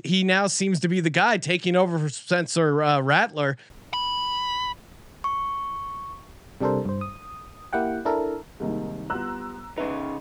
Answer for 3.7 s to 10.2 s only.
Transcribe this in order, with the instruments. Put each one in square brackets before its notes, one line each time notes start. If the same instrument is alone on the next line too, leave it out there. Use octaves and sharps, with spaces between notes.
[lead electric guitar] B5
[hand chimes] C#6
[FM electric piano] C3 G3 D4 A4 A#4 C5
G2 C5
D#6
A#3 E4 G4 F#5 G5
D4 E4 A4 A#4
[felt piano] C2 C3 D#3 [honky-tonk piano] G#3 A#3 D#4
[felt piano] G3 B3 F4 [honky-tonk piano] A#5 E6 F#6
[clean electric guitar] C#3 D#4 [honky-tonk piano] B4 [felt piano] E5